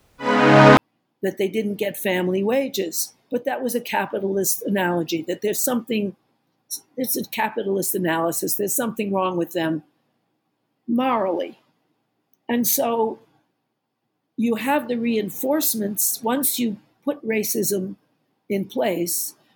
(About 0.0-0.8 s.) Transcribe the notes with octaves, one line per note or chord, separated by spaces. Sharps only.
C#3 G#3 B3 D#4 B4 B5